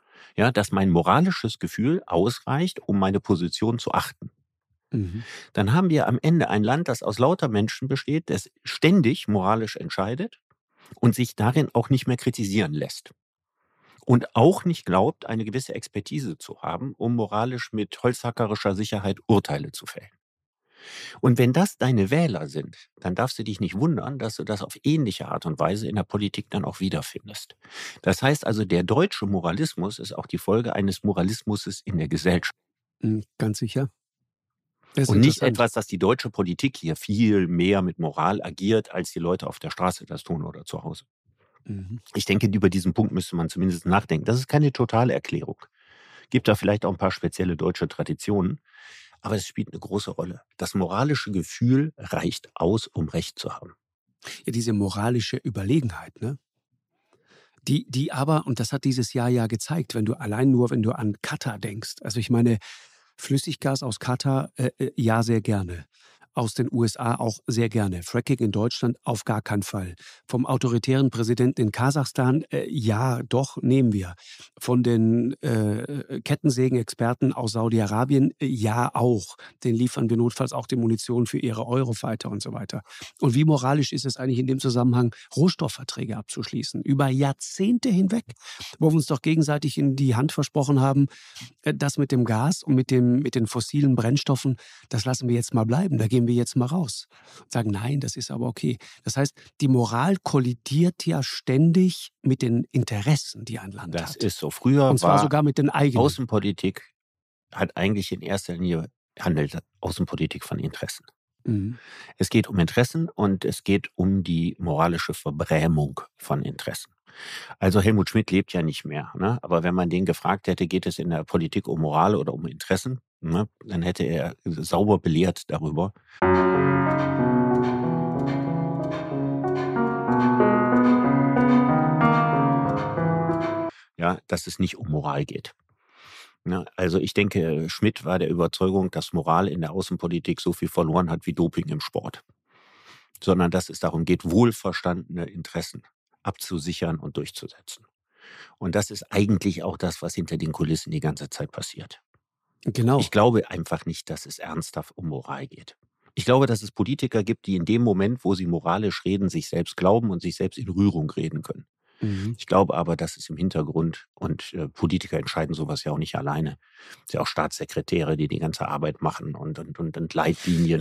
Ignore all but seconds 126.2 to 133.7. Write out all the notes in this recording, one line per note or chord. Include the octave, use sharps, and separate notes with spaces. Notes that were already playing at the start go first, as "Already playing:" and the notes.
F#2
C#3
D#4
B2
F#4
E3
C#3
E3
D#4
C#3
F#4
A#3
B2
G#3
B3
C#3
B3
D#3
A#3
C#3
G#2
E3
E4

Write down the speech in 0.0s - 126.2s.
ja, dass mein moralisches Gefühl ausreicht, um meine Position zu achten. Mhm. Dann haben wir am Ende ein Land, das aus lauter Menschen besteht, das ständig moralisch entscheidet und sich darin auch nicht mehr kritisieren lässt. Und auch nicht glaubt, eine gewisse Expertise zu haben, um moralisch mit holzhackerischer Sicherheit Urteile zu fällen. Und wenn das deine Wähler sind, dann darfst du dich nicht wundern, dass du das auf ähnliche Art und Weise in der Politik dann auch wiederfindest. Das heißt also, der deutsche Moralismus ist auch die Folge eines Moralismus in der Gesellschaft. Hm, ganz sicher. Und nicht etwas, dass die deutsche Politik hier viel mehr mit Moral agiert, als die Leute auf der Straße das tun oder zu Hause. Mhm. Ich denke, über diesen Punkt müsste man zumindest nachdenken. Das ist keine totale Erklärung. Gibt da vielleicht auch ein paar spezielle deutsche Traditionen. Aber es spielt eine große Rolle. Das moralische Gefühl reicht aus, um Recht zu haben. Ja, diese moralische Überlegenheit, ne? Die, die aber, und das hat dieses Jahr ja gezeigt, wenn du allein nur, wenn du an Katar denkst. Also ich meine, Flüssiggas aus Katar, äh, äh ja, sehr gerne aus den USA auch sehr gerne. Fracking in Deutschland auf gar keinen Fall. Vom autoritären Präsidenten in Kasachstan, äh, ja, doch, nehmen wir. Von den äh, Kettensägen-Experten aus Saudi-Arabien, äh, ja, auch. Den liefern wir notfalls auch die Munition für ihre Eurofighter und so weiter. Und wie moralisch ist es eigentlich in dem Zusammenhang, Rohstoffverträge abzuschließen? Über Jahrzehnte hinweg, wo wir uns doch gegenseitig in die Hand versprochen haben, äh, das mit dem Gas und mit, dem, mit den fossilen Brennstoffen, das lassen wir jetzt mal bleiben. Da gehen wir jetzt mal raus und sagen, nein, das ist aber okay. Das heißt, die Moral kollidiert ja ständig mit den Interessen, die ein Land das hat. Das ist so. Früher und zwar sogar mit den eigenen. Außenpolitik hat eigentlich in erster Linie handelt Außenpolitik von Interessen. Mhm. Es geht um Interessen und es geht um die moralische Verbrämung von Interessen. Also Helmut Schmidt lebt ja nicht mehr. Ne? Aber wenn man den gefragt hätte, geht es in der Politik um Moral oder um Interessen, ne? dann hätte er sauber belehrt darüber,